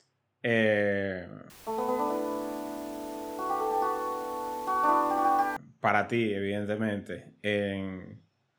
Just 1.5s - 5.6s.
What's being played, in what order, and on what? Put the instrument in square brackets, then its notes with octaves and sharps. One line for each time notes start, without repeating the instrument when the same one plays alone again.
[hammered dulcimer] A3
B3
B3
D4
E4
F#4
G4
A4
G4
F#4
F#4
D4
E4
G4
F#4
G4
G4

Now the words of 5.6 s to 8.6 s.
para ti, evidentemente, en